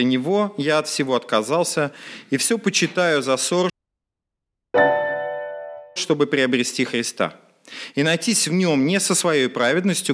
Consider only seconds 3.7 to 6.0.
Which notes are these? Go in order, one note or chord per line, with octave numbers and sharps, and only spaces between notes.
B4 D5 E5 F#5 A5 A6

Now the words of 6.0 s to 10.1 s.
чтобы приобрести Христа. И найтись в Нем не со своей праведностью,